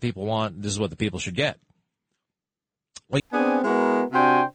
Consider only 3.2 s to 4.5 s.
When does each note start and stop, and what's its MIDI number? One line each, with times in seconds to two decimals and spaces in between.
3.33 3.59 59
3.33 3.59 60
3.33 3.59 62
3.33 3.59 68
3.33 3.59 80
3.64 4.02 56
3.64 4.02 59
3.64 4.02 64
3.64 4.02 66
3.64 4.02 70
4.13 4.42 48
4.13 4.42 62
4.13 4.42 66
4.13 4.42 72
4.13 4.42 79
4.13 4.42 80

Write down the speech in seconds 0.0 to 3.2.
people want, this is what the people should get. Well,